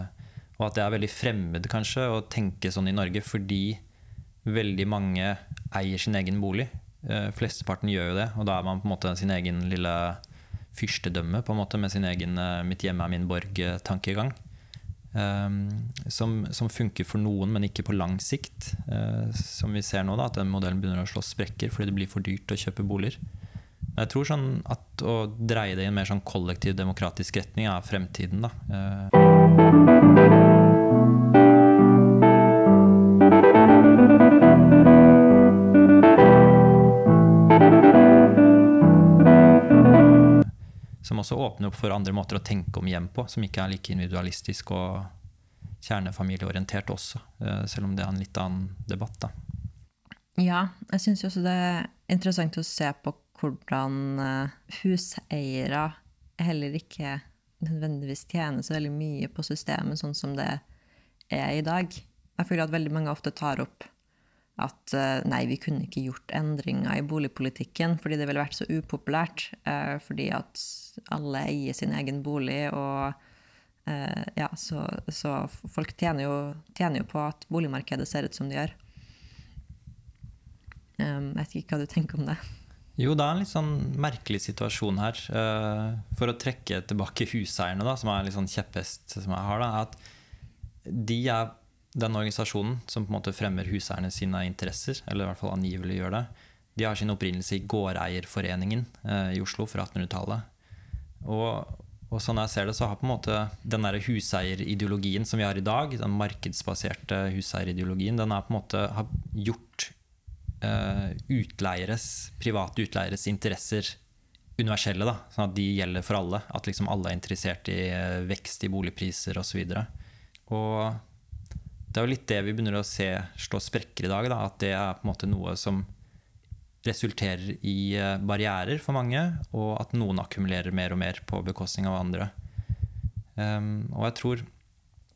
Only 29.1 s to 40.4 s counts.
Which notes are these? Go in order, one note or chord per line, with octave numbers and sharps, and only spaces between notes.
G2 E3 G3 G4 B4
E4 A4
D4
B3 E4
A2 E3 G3 D4
G4 B4
E4 A4
B2 A3
D4 G4
B2 G3
E4 A4
G2 G3
D4 G4
E4 A4
G4 B4
A2 A3 E4 A4
D4 G4
D4
B3
D4
B3 E4
D4
E2 B2 G3 B3 E4
D4
B3 E4
G2 G3
D4
D4
E4 A4
E2 B2 G3 G4 B4
A2 E3 A3
E4 A4
D4 G4
E4 A4
D4 G4
A2 G3 B3 E4
D4
G2 E3 A3
D4
B3 E4
E2 B2 A3 D4
B3
E4
D4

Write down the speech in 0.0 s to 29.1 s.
Og at det er veldig fremmed kanskje å tenke sånn i Norge, fordi veldig mange eier sin egen bolig. Uh, flesteparten gjør jo det, og da er man på en måte sin egen lille fyrstedømme på en måte med sin egen eh, 'mitt hjemme er min borg'-tankegang. Um, som, som, funker for noen, men ikke på lang sikt. Uh, som vi ser nå, da, at den modellen begynner å slå sprekker fordi det blir for dyrt å kjøpe boliger. Men jeg tror sånn at å dreie det i en mer sånn kollektiv demokratisk retning er fremtiden. Da.